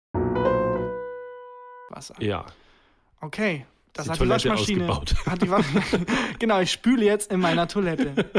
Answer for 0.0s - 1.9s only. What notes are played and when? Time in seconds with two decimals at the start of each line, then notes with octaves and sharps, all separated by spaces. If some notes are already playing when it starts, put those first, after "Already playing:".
0.14 B1 A#2 F#3
0.35 B4
0.45 C5
0.75 B4